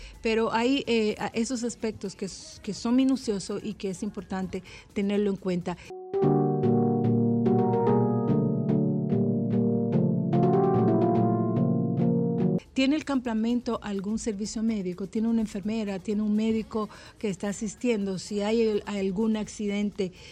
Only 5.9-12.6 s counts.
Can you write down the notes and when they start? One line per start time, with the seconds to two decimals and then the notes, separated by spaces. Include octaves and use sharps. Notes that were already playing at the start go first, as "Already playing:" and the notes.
Already playing: F#4
6.14 G4
6.22 D3 G3 A#3 F#4
6.63 A#2 G3 A#3 F#4
7.04 A#2 G3 A#3
7.45 B2 G3 A#3 F#4
7.59 A#4
7.73 A#4
7.87 B2 G3 A#3 G#4
8.28 D3 F#3 A3
8.69 D3 F#3 A3
9.10 A#2 G3 A#3
9.51 A#2 G3 A#3
9.92 C#3 F3 A3
10.33 C#3 F3 A3 F4
10.43 F#4
10.53 G4
10.64 F#4
10.74 A#2 F#3 A3
10.88 E4
11.02 F4
11.15 A#2 F#3 A3 F4
11.56 C#3 F3 A#3
11.97 C#3 F3 A#3
12.38 D#3 F#3 A#3